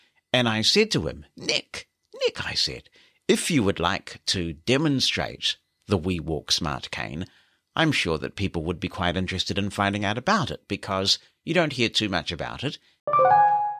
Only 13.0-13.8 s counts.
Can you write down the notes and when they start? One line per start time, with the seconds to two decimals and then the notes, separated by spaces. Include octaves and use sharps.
13.07 D5
13.13 D6
13.19 C5
13.25 F#5
13.31 G#5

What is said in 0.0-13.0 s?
And I said to him, Nick, Nick, I said, if you would like to demonstrate the We Walk Smart Cane, I'm sure that people would be quite interested in finding out about it because you don't hear too much about it